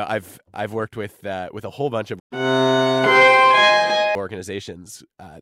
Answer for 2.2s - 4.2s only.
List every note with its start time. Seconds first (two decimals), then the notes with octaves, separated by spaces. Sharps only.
2.37 C3 F#5
3.07 C5 G5 C6
3.53 D#5 G#5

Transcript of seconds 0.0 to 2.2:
I've I've worked with uh, with a whole bunch of